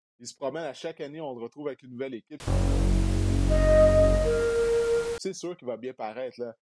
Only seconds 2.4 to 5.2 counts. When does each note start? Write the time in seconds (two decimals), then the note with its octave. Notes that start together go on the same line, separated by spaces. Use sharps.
2.47 F#1
3.50 D#5
4.24 A#4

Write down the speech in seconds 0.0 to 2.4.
Il se promène à chaque année, on le retrouve avec une nouvelle équipe.